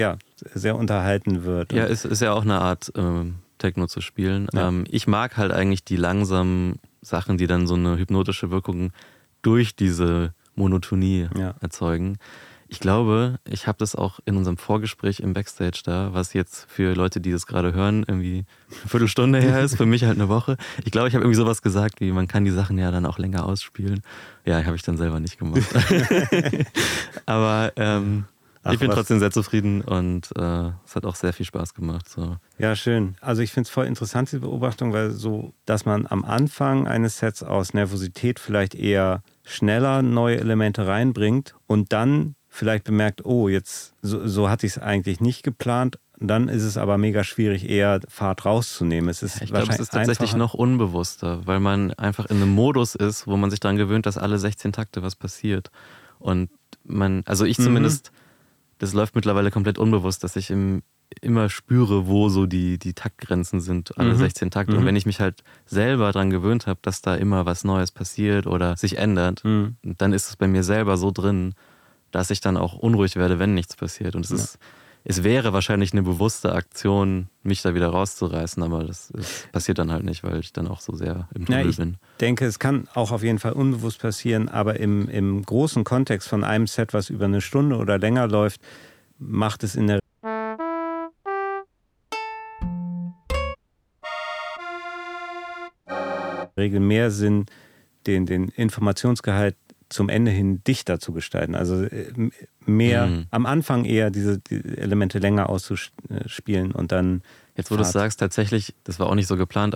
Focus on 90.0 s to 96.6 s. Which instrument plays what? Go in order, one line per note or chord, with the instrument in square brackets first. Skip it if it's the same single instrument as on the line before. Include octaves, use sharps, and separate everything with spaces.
[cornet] A3
E4
G4
[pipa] A4
[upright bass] F3
[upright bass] D2 [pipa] C5 C#5
[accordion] D#5 F5 A#5 C#6
F4 F5
G2 F3 F#3 C#4 D#5 G5